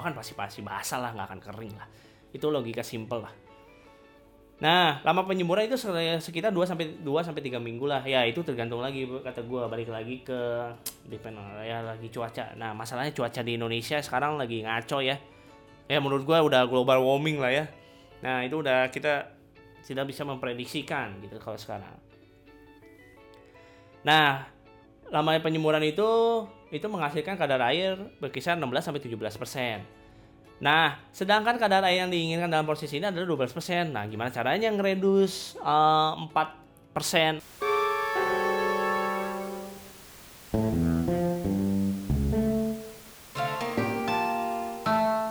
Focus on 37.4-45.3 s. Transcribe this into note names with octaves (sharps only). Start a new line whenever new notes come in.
G#4 A4 C#5 D6
G3 F#4 G4 C5
A2
E2
F3
G2
C#2
A3
D3 A3 C5 F5
D#3 A#3
G4
F4 A5
A3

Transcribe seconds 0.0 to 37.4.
kan pasti pasti basah lah nggak akan kering lah. Itu logika simple lah. Nah lama penjemuran itu sekitar 2 sampai 2 sampai 3 minggu lah. Ya itu tergantung lagi kata gue balik lagi ke depend ya lagi cuaca. Nah masalahnya cuaca di Indonesia sekarang lagi ngaco ya. Ya menurut gue udah global warming lah ya. Nah itu udah kita tidak bisa memprediksikan gitu kalau sekarang nah lama penjemuran itu itu menghasilkan kadar air berkisar 16 sampai 17 persen. Nah, sedangkan kadar air yang diinginkan dalam proses ini adalah 12 persen. Nah, gimana caranya ngeredus uh, eh, 4 persen